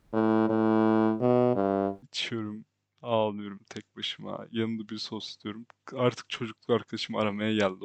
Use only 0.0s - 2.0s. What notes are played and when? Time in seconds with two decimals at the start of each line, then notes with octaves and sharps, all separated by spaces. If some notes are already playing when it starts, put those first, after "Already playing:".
0.13 A2
0.49 A2
1.21 B2
1.55 G2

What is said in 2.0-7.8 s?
içiyorum. Ağlıyorum tek başıma. Yanımda bir sos istiyorum. Artık çocukluk arkadaşımı aramaya geldi